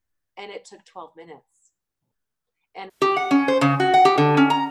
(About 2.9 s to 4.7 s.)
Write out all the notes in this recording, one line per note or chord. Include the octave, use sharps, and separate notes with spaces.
G4
F#5
C#4
C5
C#3
F#4
F#5
G4
D3
C#4
A#5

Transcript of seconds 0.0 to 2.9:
and it took 12 minutes. And